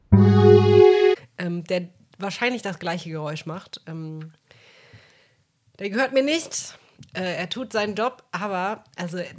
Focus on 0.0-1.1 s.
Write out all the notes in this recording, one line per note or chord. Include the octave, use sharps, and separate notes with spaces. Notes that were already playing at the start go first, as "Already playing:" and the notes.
G#2 G3 F#4 G#4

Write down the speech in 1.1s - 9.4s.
ähm, der wahrscheinlich das gleiche Geräusch macht. Ähm, Der gehört mir nicht. Äh, er tut seinen Job, aber also